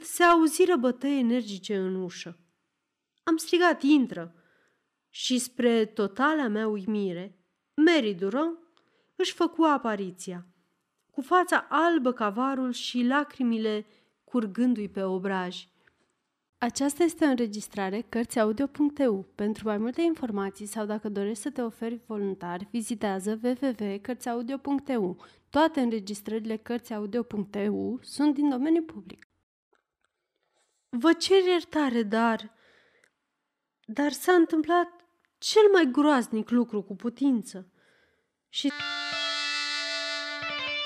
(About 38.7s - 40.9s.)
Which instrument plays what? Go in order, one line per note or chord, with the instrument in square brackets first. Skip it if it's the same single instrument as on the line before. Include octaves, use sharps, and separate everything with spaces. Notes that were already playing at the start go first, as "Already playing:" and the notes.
Already playing: [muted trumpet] D4
[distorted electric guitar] F5
E5
E5
D5
C5
D5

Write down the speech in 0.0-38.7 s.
se auziră bătăi energice în ușă. Am strigat, intră! Și spre totala mea uimire, Mary Durand își făcu apariția, cu fața albă ca varul și lacrimile curgându-i pe obraj. Aceasta este o înregistrare Cărțiaudio.eu. Pentru mai multe informații sau dacă dorești să te oferi voluntar, vizitează www.cărțiaudio.eu. Toate înregistrările Cărțiaudio.eu sunt din domeniu public. Vă cer iertare, dar... Dar s-a întâmplat cel mai groaznic lucru cu putință. Și